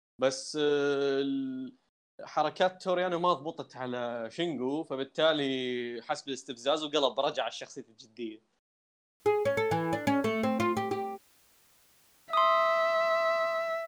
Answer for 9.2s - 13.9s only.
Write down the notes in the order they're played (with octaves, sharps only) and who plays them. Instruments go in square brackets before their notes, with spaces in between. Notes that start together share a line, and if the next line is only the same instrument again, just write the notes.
[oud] G#4
C#4
A4
E3
D4
C#4
A3
C4
F4
G4
G4
[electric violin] E5 [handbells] C6 D#6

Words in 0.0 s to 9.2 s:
بس آه حركات تورو يانو ما ضبطت على شينجو فبالتالي حس بالاستفزاز وقلب رجع الشخصية الجدية.